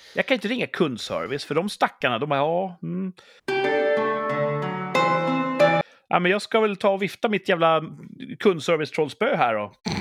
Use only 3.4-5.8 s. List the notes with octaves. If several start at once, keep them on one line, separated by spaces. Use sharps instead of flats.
G4
D4 A4
A3
D3
F#3
E3 C5
C4
E3 D5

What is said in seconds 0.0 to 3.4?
Jag kan inte ringa kundservice, för de stackarna, de bara, ja, mm,